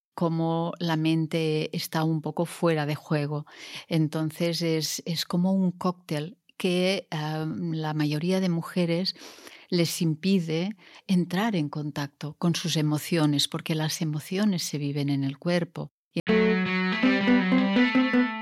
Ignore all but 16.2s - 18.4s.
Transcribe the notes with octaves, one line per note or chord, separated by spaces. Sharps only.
F#3 A3
F#3
A3
G3 C4
G3
B3
F#3
C4
G3
A3 B3
C4
B3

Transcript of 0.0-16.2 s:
cómo la mente está un poco fuera de juego. Entonces es, como un cóctel que la mayoría de mujeres les impide entrar en contacto con sus emociones, porque las emociones se viven en el cuerpo y